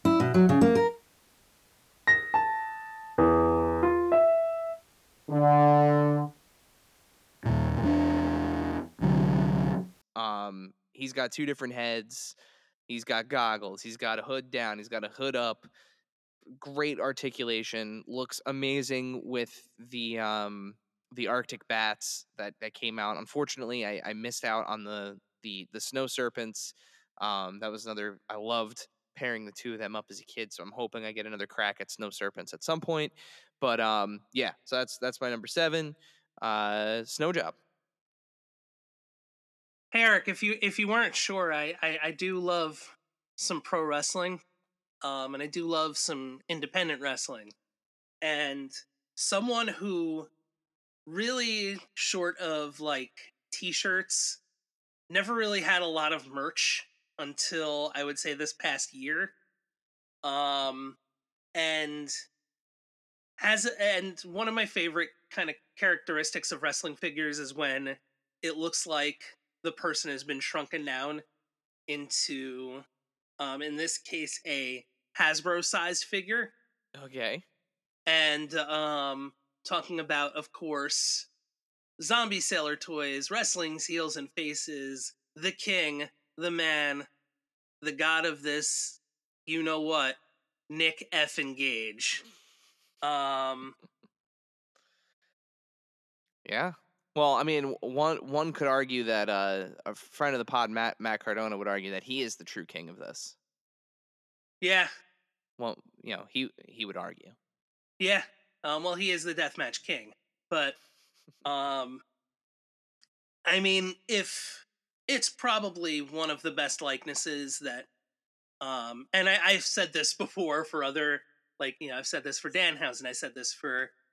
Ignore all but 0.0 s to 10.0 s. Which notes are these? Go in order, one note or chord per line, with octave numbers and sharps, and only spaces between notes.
E4
B2
F#3
C#3
A#3
A#4
A#6
A5
E2
F4
E5
D3
D#2 A#2
E2 F#3 D4
C2 D3 F#3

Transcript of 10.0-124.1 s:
Um, he's got two different heads. He's got goggles. He's got a hood down. He's got a hood up great articulation looks amazing with the um the arctic bats that that came out unfortunately i i missed out on the the the snow serpents um that was another i loved pairing the two of them up as a kid, so I'm hoping I get another crack at Snow Serpents at some point. But um, yeah, so that's that's my number seven. Uh, Snow Job. Hey Erik, if you if you weren't sure, I, I I do love some pro wrestling, um, and I do love some independent wrestling, and someone who really short of like t-shirts never really had a lot of merch until I would say this past year. Um and has and one of my favorite kind of characteristics of wrestling figures is when it looks like the person has been shrunken down into um in this case a Hasbro sized figure Okay. and um talking about of course zombie sailor toys wrestling's heels and faces the king the man the god of this you know what nick f engage um Yeah. Well, I mean, one one could argue that uh, a friend of the pod, Matt Matt Cardona, would argue that he is the true king of this. yeah Well, you know, he he would argue. yeah um well he is the deathmatch king but um i mean if it's probably one of the best likenesses that um and I, i've said this before for other like you know i've said this for danhausen i said this for